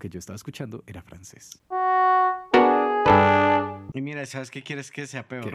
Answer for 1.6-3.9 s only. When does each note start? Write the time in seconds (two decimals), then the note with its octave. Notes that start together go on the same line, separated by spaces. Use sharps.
1.72 F#4
2.54 B3 D4 F#4 G#4 A#4
3.06 G2 D4 A4 B4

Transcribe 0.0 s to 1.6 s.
que yo estaba escuchando era francés.